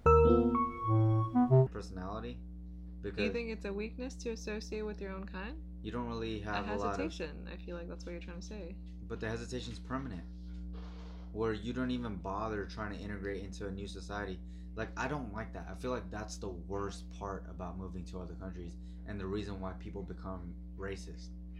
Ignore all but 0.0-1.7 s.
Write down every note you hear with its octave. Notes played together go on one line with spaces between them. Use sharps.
D#2 A#4 E6
A#3 B3 F4
C#6
A2
B3
C3